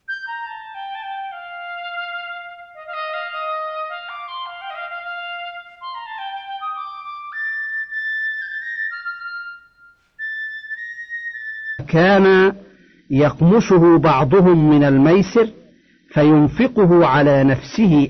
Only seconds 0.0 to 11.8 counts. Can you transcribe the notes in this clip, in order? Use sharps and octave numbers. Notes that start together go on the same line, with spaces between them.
G6
A#5
A5
G5
A5
G5
F5
D#5
F5
D#5
F5
D#5
F5
D6
C6
F5
G5
D#5
F5
F5
F5
C6
A#5
A5
G5
G5
G5
D#6
D6
D6
A6
A6
G6
A6
A#6
A6
F6
F6
F6
A6
A6
A#6
A6